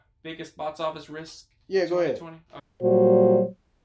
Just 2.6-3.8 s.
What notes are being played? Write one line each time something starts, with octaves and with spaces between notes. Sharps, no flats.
A#2 F#3 G3 F#4 C5